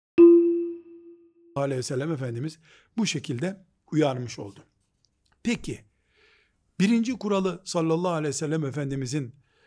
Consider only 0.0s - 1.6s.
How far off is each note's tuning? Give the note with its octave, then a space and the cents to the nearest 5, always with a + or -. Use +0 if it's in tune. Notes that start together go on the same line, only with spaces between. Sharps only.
F4 -40